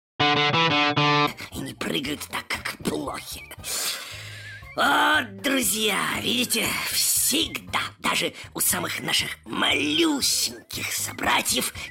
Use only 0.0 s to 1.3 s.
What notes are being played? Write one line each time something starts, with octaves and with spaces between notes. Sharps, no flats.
D3
D3
E3
D3
D3